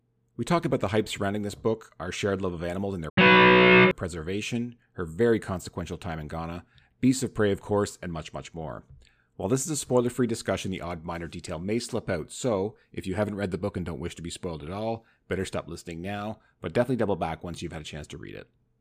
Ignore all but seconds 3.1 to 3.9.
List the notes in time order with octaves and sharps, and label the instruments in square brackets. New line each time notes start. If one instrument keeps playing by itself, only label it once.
[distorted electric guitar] F#3 B4